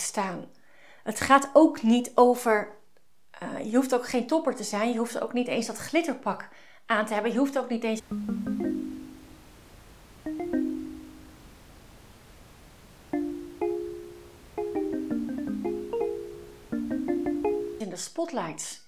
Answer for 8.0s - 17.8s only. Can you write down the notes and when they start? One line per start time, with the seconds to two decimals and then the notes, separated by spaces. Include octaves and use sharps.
8.11 G#3
8.29 G3 A#3
8.47 G#3 C4
8.60 F4
8.64 C4 D#4
10.26 D#4
10.40 F4
10.53 C4 D#4
13.13 D4 F4
13.61 F4 G#4
14.58 F4 G#4
14.75 D#4 G4
14.93 C4 D#4
15.11 A#3 D4
15.29 C4
15.38 D4
15.47 G#3 C4
15.65 F4 G#4
15.93 A#4
16.01 F4 G#4
16.72 A#3 D4
16.91 C4 D#4
17.08 D4 F4
17.26 D4 F4
17.45 F4 G#4